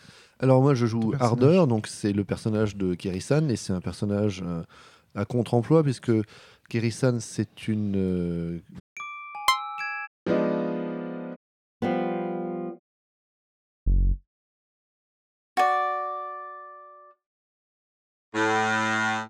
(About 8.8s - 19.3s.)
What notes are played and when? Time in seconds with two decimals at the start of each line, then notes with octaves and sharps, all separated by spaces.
8.97 D6 D7
9.35 G#5
9.48 C6 E6
9.78 G#6 D7 E7
10.26 F3 G#3 B3 D4 D#4
11.82 F3 G3 B3
13.86 F#1
15.57 F#4 D5
18.35 A2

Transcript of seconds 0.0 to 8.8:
Alors moi je joue. Ardeur, donc c'est le personnage de Kerisan et c'est un personnage euh, à contre-emploi puisque Kerisan c'est une euh,